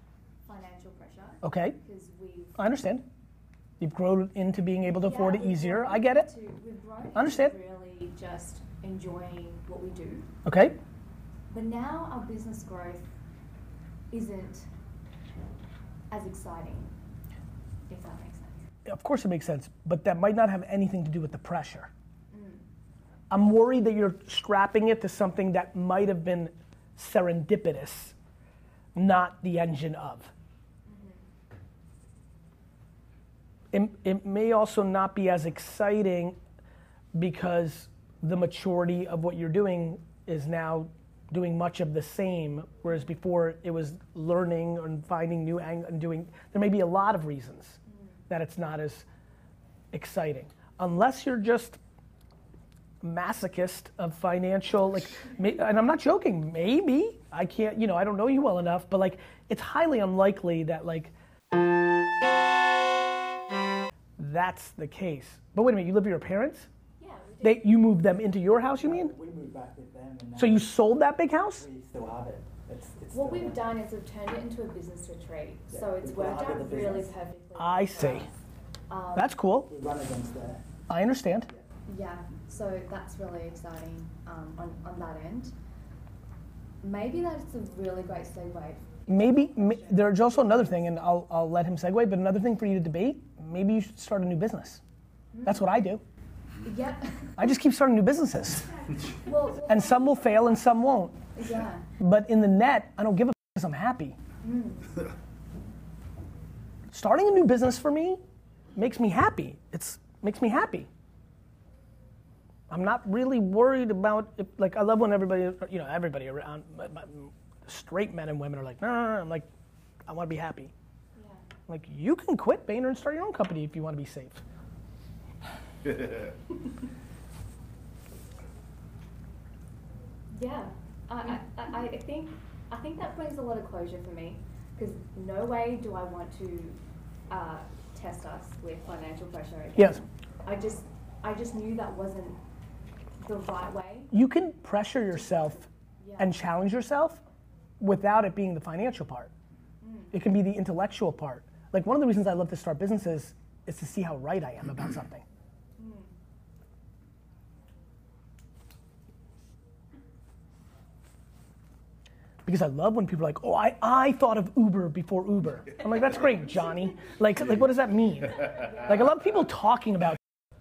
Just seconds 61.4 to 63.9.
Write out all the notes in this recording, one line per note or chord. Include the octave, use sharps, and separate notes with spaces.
F3 A5
C4 F#4 C5
G3 C5 B5